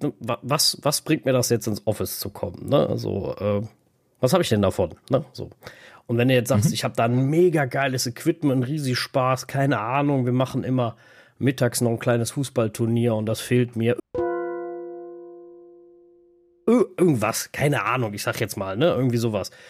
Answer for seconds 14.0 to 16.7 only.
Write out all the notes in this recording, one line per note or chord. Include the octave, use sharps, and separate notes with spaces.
F4 B4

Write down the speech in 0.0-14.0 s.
was, was bringt mir das jetzt ins Office zu kommen? Also, was habe ich denn davon? So. Und wenn du jetzt sagst, mhm. ich habe da ein mega geiles Equipment, riesig Spaß, keine Ahnung, wir machen immer mittags noch ein kleines Fußballturnier und das fehlt mir.